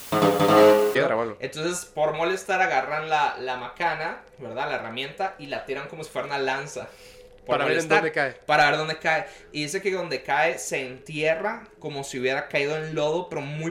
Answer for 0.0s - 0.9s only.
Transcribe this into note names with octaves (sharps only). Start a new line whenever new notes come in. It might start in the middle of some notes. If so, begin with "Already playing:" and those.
G#2
G2
G2
G#2